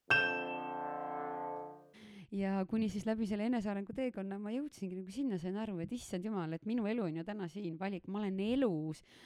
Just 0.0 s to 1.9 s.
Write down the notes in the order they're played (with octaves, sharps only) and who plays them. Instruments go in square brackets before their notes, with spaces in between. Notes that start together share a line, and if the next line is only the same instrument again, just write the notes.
[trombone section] F2 D3 [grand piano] G6 E7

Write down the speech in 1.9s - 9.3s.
Ja kuni siis läbi selle enesearengu teekonna ma jõudsingi nagu sinna, sain aru, et issand jumal, et minu elu on ju täna siin, valik, ma olen elus,